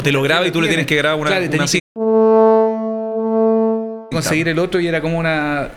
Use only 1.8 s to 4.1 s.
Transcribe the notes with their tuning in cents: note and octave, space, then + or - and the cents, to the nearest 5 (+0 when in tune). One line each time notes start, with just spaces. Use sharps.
A3 +10
A3 +20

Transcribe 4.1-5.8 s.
conseguir el otro y era como una.